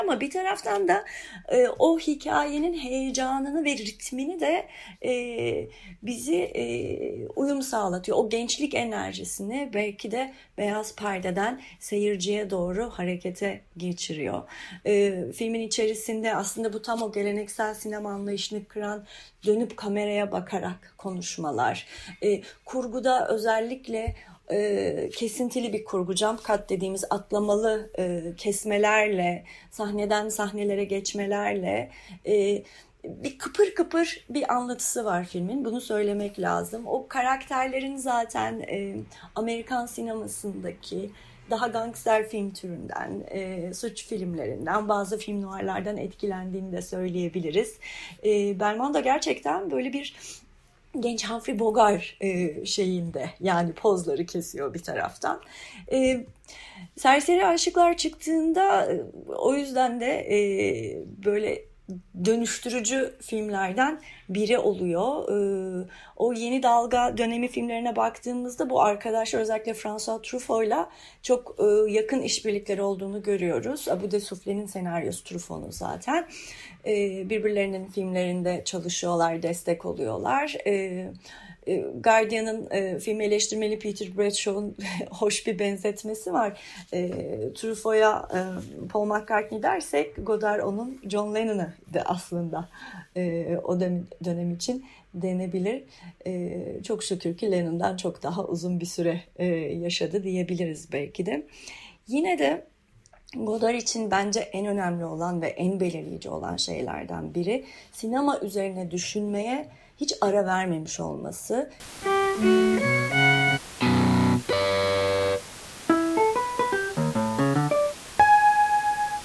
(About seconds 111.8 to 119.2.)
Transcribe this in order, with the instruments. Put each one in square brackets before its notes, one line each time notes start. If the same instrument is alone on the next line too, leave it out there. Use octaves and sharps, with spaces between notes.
[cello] G4
A3 F#4
B2 C#5
C#3 F#5
[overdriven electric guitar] F#2 B2
B4 D5
[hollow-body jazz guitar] E4
A4
B4
B4
G4
D#2
A2
C#3
D3
D5
[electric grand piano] G#5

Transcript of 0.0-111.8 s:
ama bir taraftan da e, o hikayenin heyecanını ve ritmini de e, bizi e, uyum sağlatıyor. O gençlik enerjisini belki de beyaz perdeden seyirciye doğru harekete geçiriyor. E, filmin içerisinde aslında bu tam o geleneksel sinema anlayışını kıran dönüp kameraya bakarak konuşmalar. E, kurguda özellikle e, kesintili bir kurgu, jump cut dediğimiz atlamalı e, kesmelerle, sahneden sahnelere geçmelerle e, bir kıpır kıpır bir anlatısı var filmin. Bunu söylemek lazım. O karakterlerin zaten e, Amerikan sinemasındaki daha gangster film türünden, e, suç filmlerinden, bazı film noirlerden etkilendiğini de söyleyebiliriz. E, Belmondo gerçekten böyle bir genç Humphrey Bogart e, şeyinde yani pozları kesiyor bir taraftan. E, Serseri Aşıklar çıktığında e, o yüzden de e, böyle dönüştürücü filmlerden biri oluyor. Ee, o yeni dalga dönemi filmlerine baktığımızda bu arkadaşlar özellikle François Truffaut'la çok e, yakın işbirlikleri olduğunu görüyoruz. Abu de Souffle'nin senaryosu Truffaut'un zaten. Ee, birbirlerinin filmlerinde çalışıyorlar, destek oluyorlar. Ee, e, Guardian'ın e, film eleştirmeni Peter Bradshaw'un hoş bir benzetmesi var. E, Truffaut'a e, Paul McCartney dersek Godard onun John Lennon'ı aslında e, o dönem, dönem için denebilir. E, çok şükür ki Lennon'dan çok daha uzun bir süre e, yaşadı diyebiliriz belki de. Yine de Godard için bence en önemli olan ve en belirleyici olan şeylerden biri sinema üzerine düşünmeye hiç ara vermemiş olması